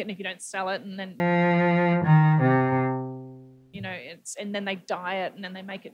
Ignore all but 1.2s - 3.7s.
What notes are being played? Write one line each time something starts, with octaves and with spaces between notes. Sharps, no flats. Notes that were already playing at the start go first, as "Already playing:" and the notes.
Already playing: F3
D#3
C3